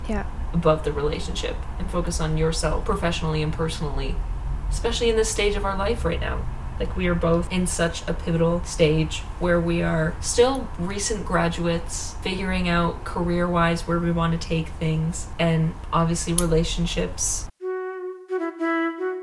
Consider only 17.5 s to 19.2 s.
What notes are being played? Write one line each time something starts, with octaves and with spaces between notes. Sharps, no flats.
F#4
F#4
E4
E4
F#4